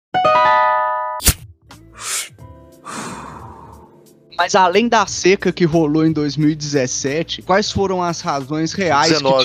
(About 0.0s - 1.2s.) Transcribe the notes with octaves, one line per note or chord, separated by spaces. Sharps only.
F#5
D#5
B5
A5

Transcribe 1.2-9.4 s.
Whew. Mas além da seca que rolou em 2017, quais foram as razões reais 19.